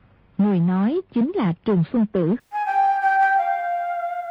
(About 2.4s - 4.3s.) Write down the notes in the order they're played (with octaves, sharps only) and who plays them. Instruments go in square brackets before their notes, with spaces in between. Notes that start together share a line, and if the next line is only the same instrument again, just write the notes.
[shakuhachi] G#5
G5
G5
G5
F5